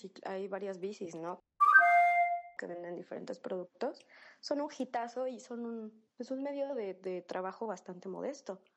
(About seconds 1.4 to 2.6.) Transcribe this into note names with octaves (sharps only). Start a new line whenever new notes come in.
D6
D#6
G6
F5